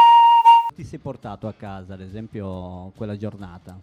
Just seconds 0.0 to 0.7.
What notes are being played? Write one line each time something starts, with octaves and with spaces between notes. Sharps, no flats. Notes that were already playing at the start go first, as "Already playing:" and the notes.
Already playing: A#5
A#5